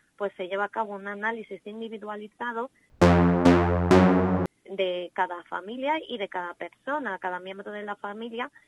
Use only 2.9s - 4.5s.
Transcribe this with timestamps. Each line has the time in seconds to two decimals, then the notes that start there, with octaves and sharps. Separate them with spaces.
3.01 F2
3.45 F2
3.91 F#2